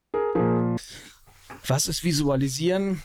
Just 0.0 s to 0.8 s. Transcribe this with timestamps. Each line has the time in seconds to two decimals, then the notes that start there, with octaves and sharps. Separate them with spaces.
0.14 G#4 A#4
0.35 A#2 F3 G#4 A#4